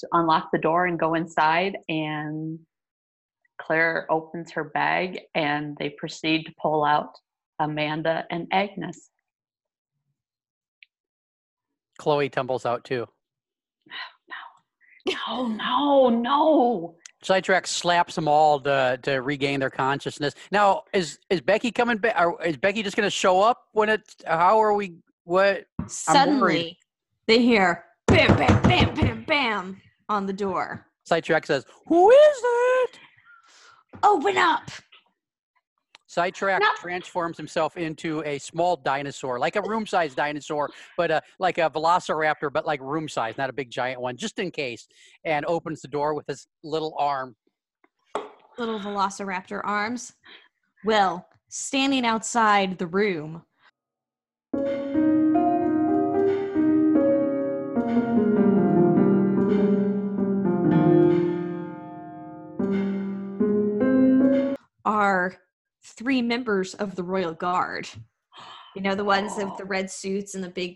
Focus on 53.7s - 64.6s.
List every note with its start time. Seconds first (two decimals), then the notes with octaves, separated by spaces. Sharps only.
54.53 C#4
54.94 D#4
55.35 F4
55.62 D#4
55.88 G4
56.14 G4
56.55 D#4
56.95 C#4
57.76 A#3
57.96 A#3
58.16 G#3
58.36 G3
58.57 F3
58.66 D#3
58.76 F3
58.97 G3
59.37 G3
59.48 G#3
59.58 G3
60.18 G3
60.45 F3
60.64 D#3
60.71 F3
62.59 G3
63.40 G#3
63.80 C4
64.20 C#4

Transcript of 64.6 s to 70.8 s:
are three members of the Royal Guard. You know, the ones with the red suits and the big,